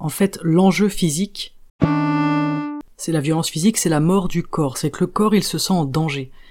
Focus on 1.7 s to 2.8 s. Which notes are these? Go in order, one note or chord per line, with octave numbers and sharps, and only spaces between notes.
D#3 C#4 D4